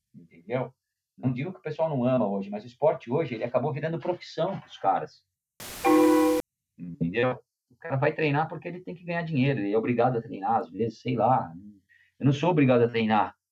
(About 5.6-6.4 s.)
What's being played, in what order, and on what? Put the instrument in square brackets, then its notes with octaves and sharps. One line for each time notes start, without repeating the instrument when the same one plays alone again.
[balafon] D#4 F4 G5 [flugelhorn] B4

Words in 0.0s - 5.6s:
entendeu? Não digo que o pessoal não ama hoje, mas o esporte hoje, ele acabou virando profissão para os caras,